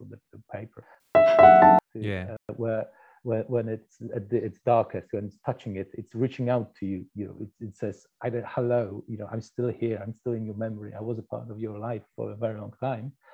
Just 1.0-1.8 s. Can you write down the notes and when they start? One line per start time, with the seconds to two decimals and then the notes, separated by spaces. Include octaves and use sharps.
1.15 E5
1.39 E5
1.43 F#5
1.62 A5